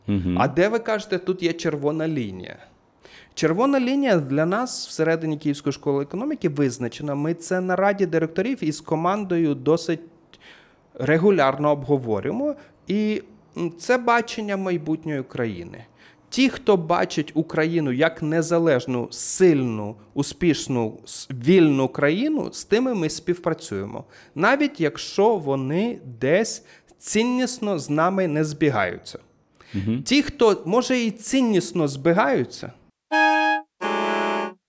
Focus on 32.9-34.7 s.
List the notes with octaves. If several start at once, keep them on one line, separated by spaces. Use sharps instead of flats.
D#4 G#5
F#3 G#3 A3 D4 E4 G4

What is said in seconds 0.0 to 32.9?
Угу. А де ви кажете, тут є червона лінія. Червона лінія для нас всередині Київської школи економіки визначена. Ми це на раді директорів із командою досить регулярно обговорюємо. І це бачення майбутньої країни. Ті, хто бачить Україну як незалежну, сильну, успішну, вільну країну, з тими ми співпрацюємо, навіть якщо вони десь ціннісно з нами не збігаються. Угу. Ті, хто може і ціннісно збігаються